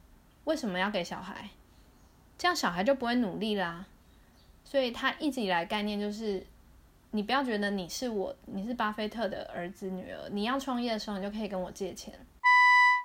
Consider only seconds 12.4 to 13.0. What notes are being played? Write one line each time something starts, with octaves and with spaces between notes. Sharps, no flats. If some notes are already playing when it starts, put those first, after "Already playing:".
B5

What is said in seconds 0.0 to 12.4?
为什么要给小孩？这样小孩就不会努力啦。所以他一直以来概念就是，你不要觉得你是我，你是巴菲特的儿子女儿，你要创业的时候你就可以跟我借钱。